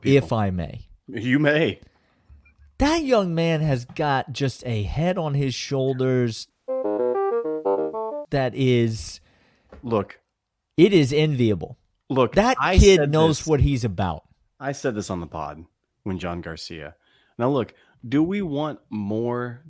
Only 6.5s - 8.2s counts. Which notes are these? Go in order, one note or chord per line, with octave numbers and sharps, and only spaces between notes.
C4
G#2
B2
G4
A#3
D#3
G2
D#2
A3
D4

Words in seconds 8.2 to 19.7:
that is Look, it is enviable. look. That I kid knows this- what he's about. I said this on the pod when John Garcia. Now, look, do we want more